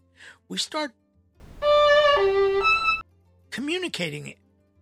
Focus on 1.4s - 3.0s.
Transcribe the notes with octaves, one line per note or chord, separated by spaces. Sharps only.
D5
G4
E6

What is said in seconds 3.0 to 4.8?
communicating it